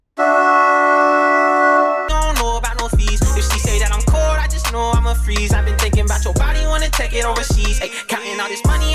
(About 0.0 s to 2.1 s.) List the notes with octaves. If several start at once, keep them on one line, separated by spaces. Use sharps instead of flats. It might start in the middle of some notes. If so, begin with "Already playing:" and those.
D4 F#4 E5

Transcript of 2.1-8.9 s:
don't know about no fees. If she say that I'm cold, I just know I'ma freeze. I've been thinking about your body, wanna take it overseas. Ay, counting all this money,